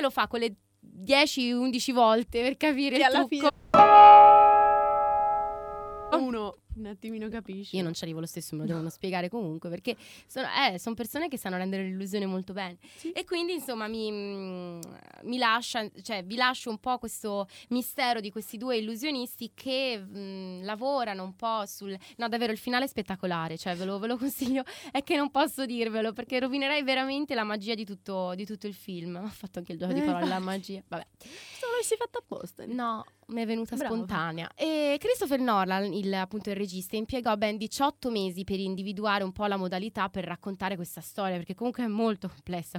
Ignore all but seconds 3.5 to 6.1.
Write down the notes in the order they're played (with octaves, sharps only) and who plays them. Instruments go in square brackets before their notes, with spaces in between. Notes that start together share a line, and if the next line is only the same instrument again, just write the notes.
[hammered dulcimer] G#4 D5 E5